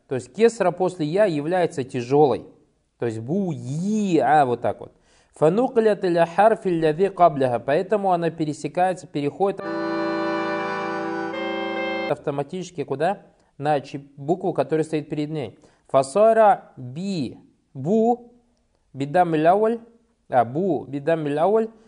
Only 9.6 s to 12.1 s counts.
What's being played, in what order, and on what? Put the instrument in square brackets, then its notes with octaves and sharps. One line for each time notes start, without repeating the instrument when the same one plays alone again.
[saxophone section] A2 E3 G3 D5
A2 G3 C5
C5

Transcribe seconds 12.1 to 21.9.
автоматически куда? На букву, которая стоит перед ней. Фасара би бу бидам лауль, а бу бидам лауль